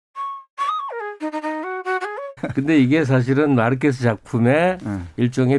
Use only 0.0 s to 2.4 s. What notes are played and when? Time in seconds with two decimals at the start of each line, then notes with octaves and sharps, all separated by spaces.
0.16 C#6
0.58 C#6
0.68 D#6
0.79 C#6
0.90 A#4
1.00 G#4
1.20 D#4
1.32 D#4
1.42 D#4
1.63 F#4
1.84 F#4
2.00 F#4
2.04 G#4
2.17 C#5